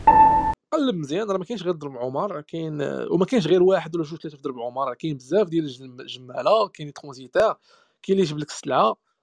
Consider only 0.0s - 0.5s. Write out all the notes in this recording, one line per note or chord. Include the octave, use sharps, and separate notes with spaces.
A5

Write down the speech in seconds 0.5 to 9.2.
قلب مزيان راه ما كاينش غير درب عمر كاين وما كاينش غير واحد ولا جوج ثلاثة في درب عمر كاين بزاف ديال الجمالة كاين transiteur كاين اللي يجيب لك السلعه